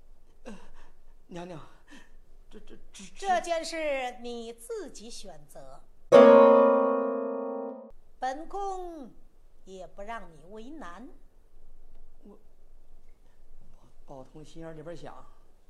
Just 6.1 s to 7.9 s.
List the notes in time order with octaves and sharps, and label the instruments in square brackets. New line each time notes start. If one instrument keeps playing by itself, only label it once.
[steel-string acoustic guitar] A3 A#3 C4 B4 C#5 D#5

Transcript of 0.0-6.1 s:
呃，娘娘，这这这这件事你自己选择，